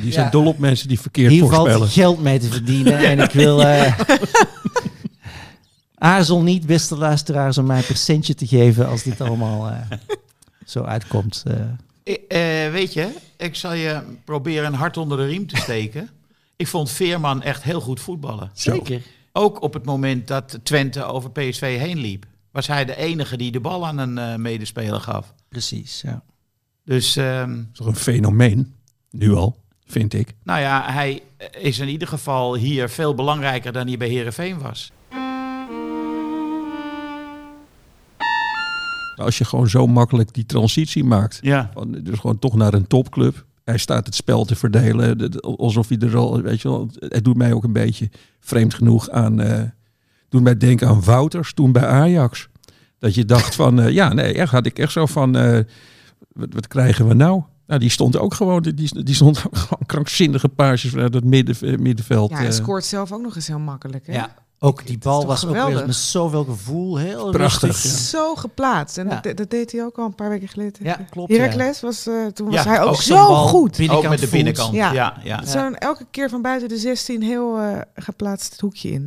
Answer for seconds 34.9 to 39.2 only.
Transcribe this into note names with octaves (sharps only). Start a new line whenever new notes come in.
C4
A#3 D#4
D4
A5 A#5
F6